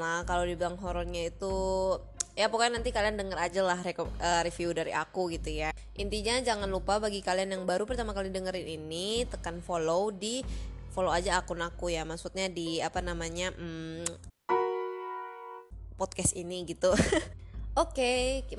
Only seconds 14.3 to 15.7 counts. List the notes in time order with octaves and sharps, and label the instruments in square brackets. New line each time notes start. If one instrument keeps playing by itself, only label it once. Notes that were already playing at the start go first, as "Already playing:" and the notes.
[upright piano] F#4 A#4 B5